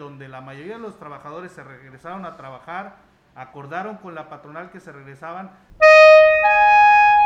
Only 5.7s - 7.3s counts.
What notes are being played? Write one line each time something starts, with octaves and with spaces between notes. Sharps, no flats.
D#5
G#5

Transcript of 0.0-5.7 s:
donde la mayoría de los trabajadores se regresaron a trabajar, acordaron con la patronal que se regresaban